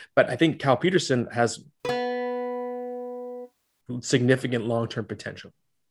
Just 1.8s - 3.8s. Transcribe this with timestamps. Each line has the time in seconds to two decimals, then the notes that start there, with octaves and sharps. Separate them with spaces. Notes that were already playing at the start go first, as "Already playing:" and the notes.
1.85 B3 B4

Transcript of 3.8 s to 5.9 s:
significant long-term potential.